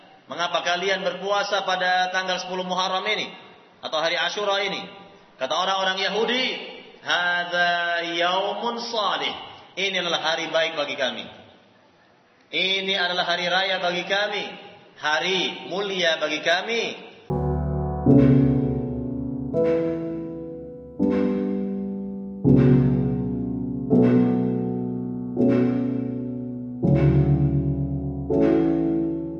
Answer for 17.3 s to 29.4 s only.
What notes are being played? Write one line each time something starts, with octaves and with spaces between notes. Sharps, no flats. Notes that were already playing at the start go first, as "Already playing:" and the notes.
Already playing: D2 F#3 B3
C#2 B2 A3 C#4
E3 A3 E4 B4 E5
G3 B3 D4
C#2 B2 F#3
B2 F#3 A3
B2 A3 C#4 F#4
D2 C#3 F#3 C#4 E4
E3 A3 C#4 F#4 A4